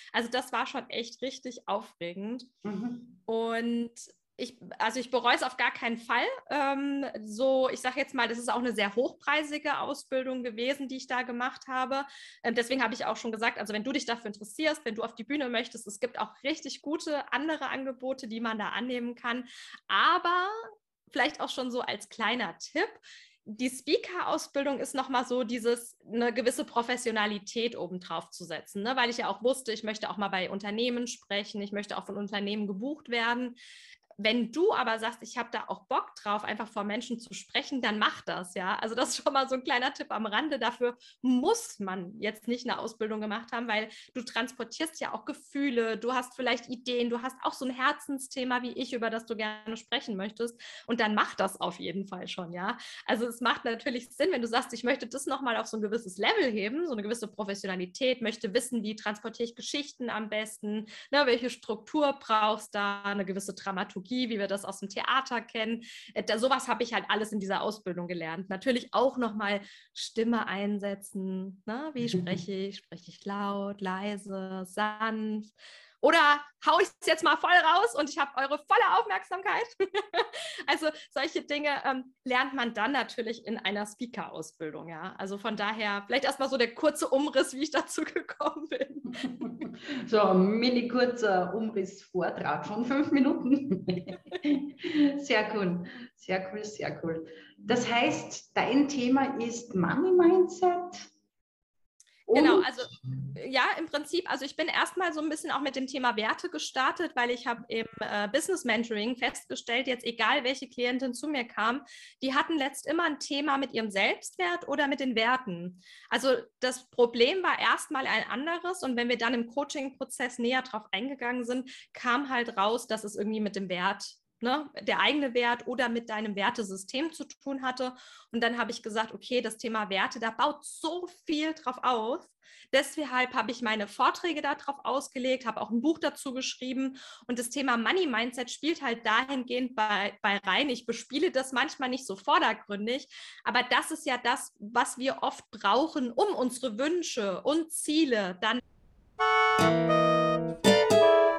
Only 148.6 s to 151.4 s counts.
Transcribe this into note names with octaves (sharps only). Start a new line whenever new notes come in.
A4 F#5 C#6
E3 A#3
D#5
A4 B4 D5 F5 A#5
G#4 E5
E4 D5